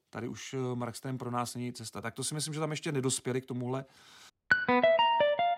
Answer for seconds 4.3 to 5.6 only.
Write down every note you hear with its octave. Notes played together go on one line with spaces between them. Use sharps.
F#6
B3
E5
A#5
D5
F5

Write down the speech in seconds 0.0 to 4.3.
Tady už eh, Markstrem pro nás není cesta. Tak to si myslím, že tam ještě nedospěli k tomuhle.